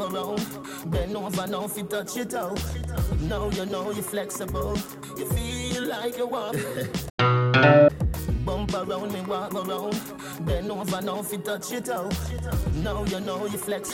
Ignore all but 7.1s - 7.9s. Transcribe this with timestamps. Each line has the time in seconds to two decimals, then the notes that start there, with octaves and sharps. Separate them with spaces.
7.19 B2
7.54 C3
7.63 D3